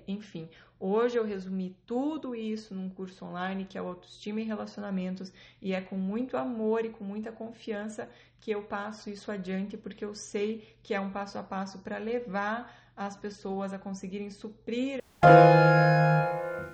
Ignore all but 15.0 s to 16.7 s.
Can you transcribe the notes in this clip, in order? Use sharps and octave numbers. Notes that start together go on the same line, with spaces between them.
D#3 E3 F4 C5 D#5 F5 G#5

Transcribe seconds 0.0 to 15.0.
Enfim, hoje eu resumi tudo isso num curso online que é o Autoestima e Relacionamentos e é com muito amor e com muita confiança que eu passo isso adiante, porque eu sei que é um passo a passo para levar as pessoas a conseguirem suprir